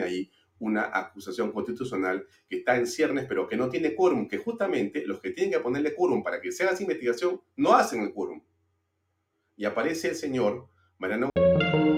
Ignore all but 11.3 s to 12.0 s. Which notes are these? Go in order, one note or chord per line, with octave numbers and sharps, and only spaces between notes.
F2 C#5
D#3
F5
D#3